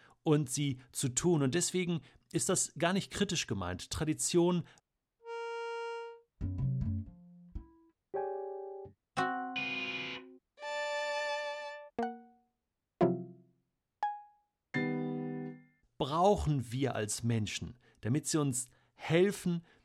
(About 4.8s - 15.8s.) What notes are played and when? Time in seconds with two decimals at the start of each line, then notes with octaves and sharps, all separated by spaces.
5.22 A#4
6.41 F#2 B3
6.58 C3 F#3
6.81 F#2 A3
7.06 F3
7.55 E4
8.14 G4 G#4 C#5 D5 G5 G#5
9.17 C4 F#4
9.57 F4 B4
10.61 D5 A5
11.99 A#3 F#5
13.01 C3 F3 F#3 E4 F4
14.03 G#5
14.74 D#3 G3 B3 A6 C7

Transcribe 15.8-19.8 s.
brauchen wir als Menschen, damit sie uns helfen,